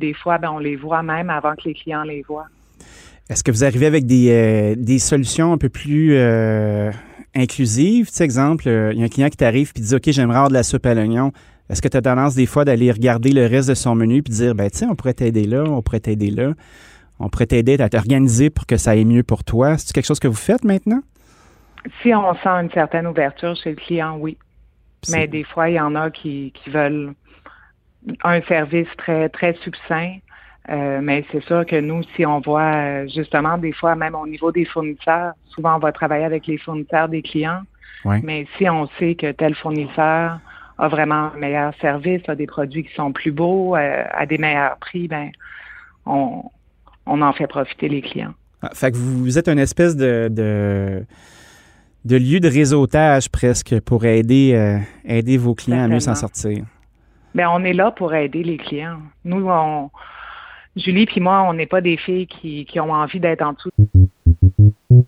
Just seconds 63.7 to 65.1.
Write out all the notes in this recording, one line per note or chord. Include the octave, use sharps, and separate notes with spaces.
G#2
F#2
E2
F#2
G#2
B2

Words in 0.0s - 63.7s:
des fois, ben on les voit même avant que les clients les voient. Est-ce que vous arrivez avec des, euh, des solutions un peu plus euh, inclusives? Tu sais, exemple, euh, il y a un client qui t'arrive et dit OK, j'aimerais avoir de la soupe à l'oignon. Est-ce que tu as tendance des fois d'aller regarder le reste de son menu puis dire ben tiens, on pourrait t'aider là, on pourrait t'aider là, on pourrait t'aider à t'organiser pour que ça aille mieux pour toi? C'est quelque chose que vous faites maintenant? Si on sent une certaine ouverture chez le client, oui. Mais des fois, il y en a qui, qui veulent un service très, très succinct. Euh, mais c'est sûr que nous, si on voit euh, justement des fois, même au niveau des fournisseurs, souvent on va travailler avec les fournisseurs des clients. Mais si on sait que tel fournisseur a vraiment un meilleur service, a des produits qui sont plus beaux, euh, à des meilleurs prix, ben on, on en fait profiter les clients. Ah, fait que vous êtes une espèce de, de, de lieu de réseautage presque pour aider, aider vos clients à mieux s'en sortir. Bien, on est là pour aider les clients. Nous, on, Julie puis moi, on n'est pas des filles qui, qui ont envie d'être en dessous